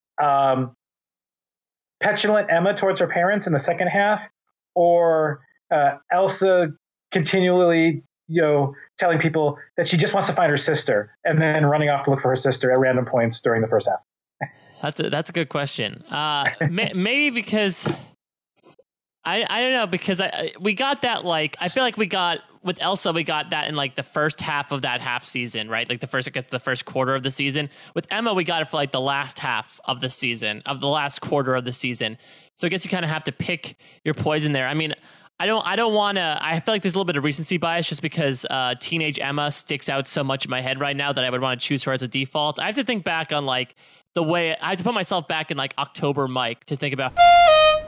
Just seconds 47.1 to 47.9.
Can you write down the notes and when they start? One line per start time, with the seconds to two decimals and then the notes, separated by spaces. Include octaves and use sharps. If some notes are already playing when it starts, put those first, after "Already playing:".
47.19 F5
47.48 D#5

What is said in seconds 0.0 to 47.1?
um, petulant Emma towards her parents in the second half, or uh, Elsa continually, you know, telling people that she just wants to find her sister and then running off to look for her sister at random points during the first half. That's a, that's a good question. Uh, may, maybe because I I don't know because I we got that like I feel like we got with Elsa we got that in like the first half of that half season right like the first I guess the first quarter of the season with Emma we got it for like the last half of the season of the last quarter of the season so I guess you kind of have to pick your poison there I mean I don't I don't want to I feel like there's a little bit of recency bias just because uh, teenage Emma sticks out so much in my head right now that I would want to choose her as a default I have to think back on like the way I had to put myself back in like October Mike to think about